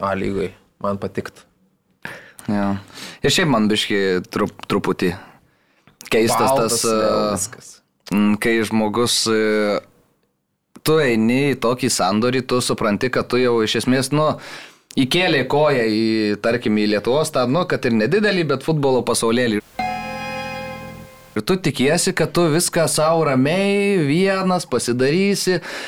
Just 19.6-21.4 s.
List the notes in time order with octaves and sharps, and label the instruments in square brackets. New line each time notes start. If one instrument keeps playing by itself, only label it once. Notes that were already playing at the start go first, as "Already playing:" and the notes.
[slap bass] E1 A3 [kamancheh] C4 G#5 [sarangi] C5 [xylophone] F#5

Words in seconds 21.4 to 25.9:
Ir tu tikiesi, kad tu viską savo ramiai, vienas pasidarysi,